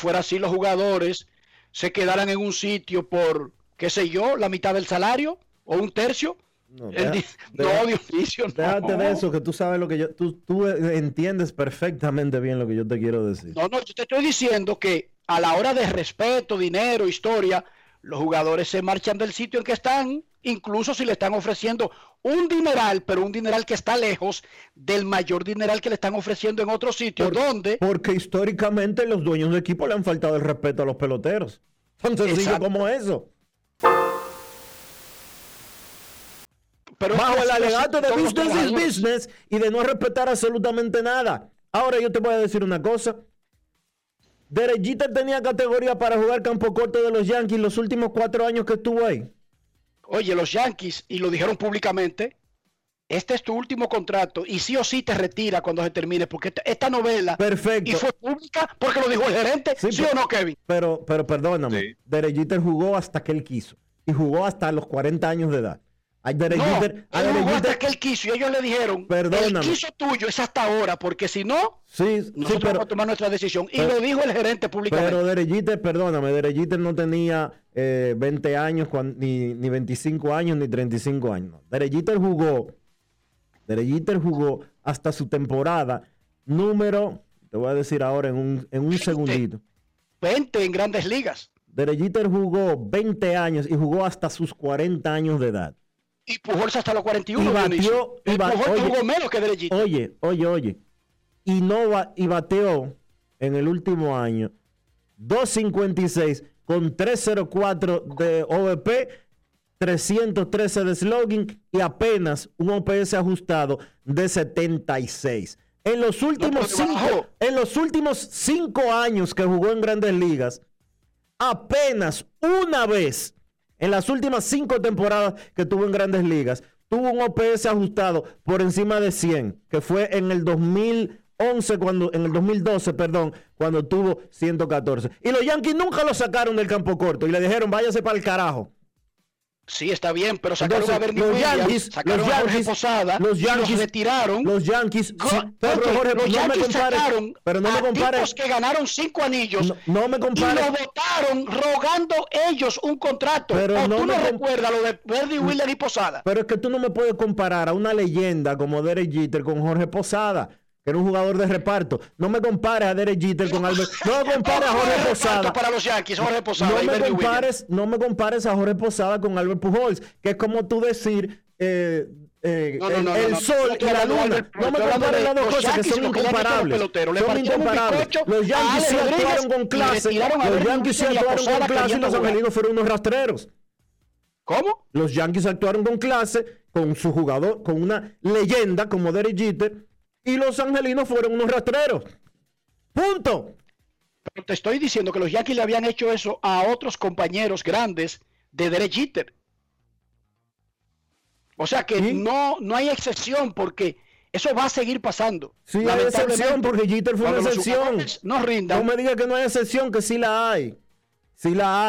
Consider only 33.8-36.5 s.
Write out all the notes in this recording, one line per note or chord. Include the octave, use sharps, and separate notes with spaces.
A#4 C5 A5 C6 D#6